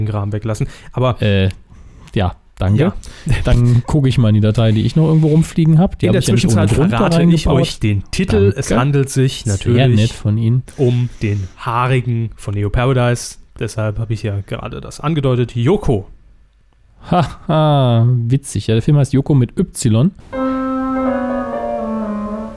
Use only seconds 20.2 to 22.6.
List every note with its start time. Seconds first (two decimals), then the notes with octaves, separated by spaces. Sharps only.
20.32 C4 C5
20.96 C5
21.05 B3 C#5
21.30 C#5
21.42 A#3
21.53 D5
21.77 A3
22.02 G#3
22.26 G#3
22.34 A3